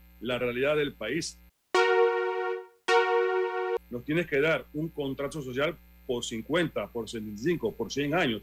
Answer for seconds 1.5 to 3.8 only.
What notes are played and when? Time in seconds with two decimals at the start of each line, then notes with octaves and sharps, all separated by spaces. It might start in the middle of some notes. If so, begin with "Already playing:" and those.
1.74 F#4 A#4
2.88 F#4 A#4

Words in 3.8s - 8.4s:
Nos tiene que dar un contrato social por 50, por 75, por 100 años.